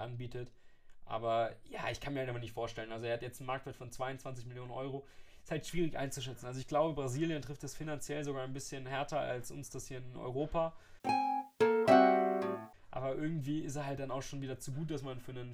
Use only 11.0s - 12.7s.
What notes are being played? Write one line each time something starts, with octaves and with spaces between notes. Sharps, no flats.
C4 G5 G#5
A#3 A4
G3 C4 F#4 E5 F#5
A2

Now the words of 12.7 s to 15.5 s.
Aber irgendwie ist er halt dann auch schon wieder zu gut, dass man für einen